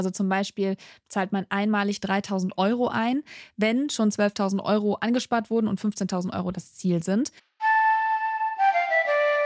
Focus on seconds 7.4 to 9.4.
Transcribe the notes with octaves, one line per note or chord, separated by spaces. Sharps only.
A5
G5
F5
E5
D5